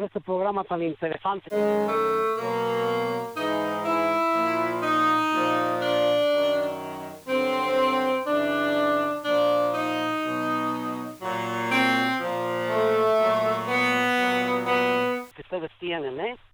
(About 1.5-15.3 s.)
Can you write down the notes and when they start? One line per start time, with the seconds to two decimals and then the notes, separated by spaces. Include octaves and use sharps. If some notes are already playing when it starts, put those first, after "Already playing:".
Already playing: F#2 D#3 F#3 G#3
1.87 A3
2.37 B2 F#3 A#3
3.35 G#2 E3 D#4
3.85 E4
4.34 A#2 F3
4.83 D#4
5.33 A#2 F3
5.80 D4
6.30 F#2 D#3 F#3
7.28 G2 D3 F#3 C4
8.27 F#2 C#3 E3 D4
9.25 A#2 F3 D4
9.74 D#4
10.24 B2 F#3
11.22 A#2 F#3
11.72 C4
12.21 A#2 F3
12.69 A3
13.18 A#2 F#3
13.68 B3
14.17 A#2 F#3
14.66 B3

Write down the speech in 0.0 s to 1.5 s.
este programa tan interesante